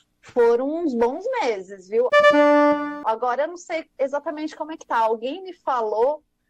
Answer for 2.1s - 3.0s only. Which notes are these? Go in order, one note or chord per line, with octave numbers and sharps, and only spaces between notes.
D5
D5
D4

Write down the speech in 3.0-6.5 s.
Agora eu não sei exatamente como é que tá. Alguém me falou